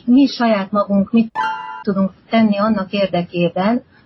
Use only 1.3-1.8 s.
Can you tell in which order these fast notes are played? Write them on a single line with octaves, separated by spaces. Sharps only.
A5 B5 G6 F6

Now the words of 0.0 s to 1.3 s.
mi saját magunk mit